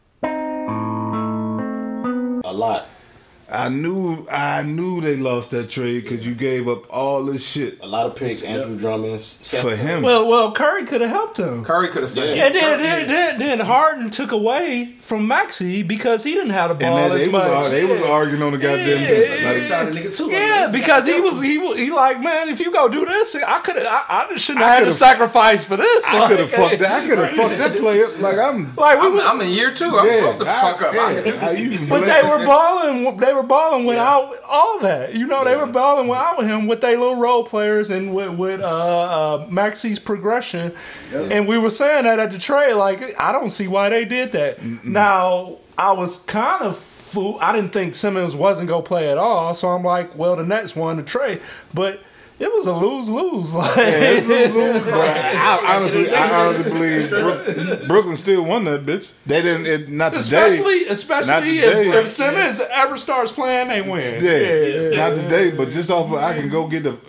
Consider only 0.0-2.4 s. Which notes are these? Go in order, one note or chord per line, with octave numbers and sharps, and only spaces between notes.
C4 D#4
A2
A3
C4
B3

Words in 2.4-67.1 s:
A lot. I knew, I knew they lost that trade because you gave up all this shit A lot of picks. Andre Drummond. Seth for him. Well, well, Curry could have helped him. Curry could have said, Yeah. And then, then, then, then Harden took away from Maxey because he didn't have the and ball that, as they, much. was, ar- they was arguing on the goddamn Yeah, bench. yeah, Like, He tried a nigga too. Yeah, because he was he he like man, if you go do this, I could have I, I shouldn't I have had to sacrifice for this. I could have Like, fucked that. I could have fucked that play up. Like I'm. Like we I'm, was, I'm in year two. I'm supposed to fuck up. yeah, how you But they were balling. They were balling without all that. You know, they were balling without him with their little role players and with, with uh, uh, Maxey's progression. And we were saying that at the trade. Like, I don't see why they did that. Now, I was kind of fool. I didn't think Simmons wasn't gonna play at all. So I'm like, well, the next one to trade, but. It was a lose lose. Like Yeah, it's lose, lose, but I, honestly, I honestly believe Brooklyn still won that bitch. They didn't. It, not today. especially Not especially today. if, if Simmons ever starts playing, they win. Yeah, not today, but just off. Of, I can go get the.